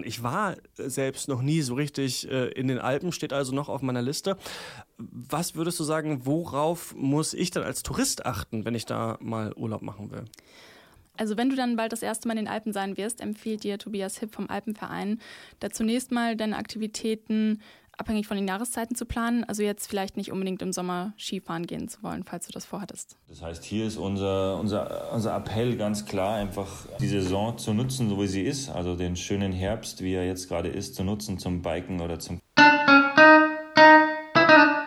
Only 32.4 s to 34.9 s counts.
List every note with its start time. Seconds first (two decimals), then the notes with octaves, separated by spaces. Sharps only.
32.58 D4
32.88 C#4
33.18 D#4
33.77 D#4
34.36 E4
34.49 D#4
34.56 D4